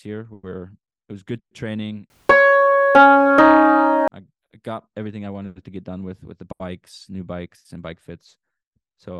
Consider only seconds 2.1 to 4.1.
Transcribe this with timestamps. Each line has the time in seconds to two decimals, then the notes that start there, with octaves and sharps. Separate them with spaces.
2.29 C#5
2.95 C#4
3.38 D#4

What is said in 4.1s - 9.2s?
I got everything I wanted to get done with with the bikes, new bikes and bike fits. So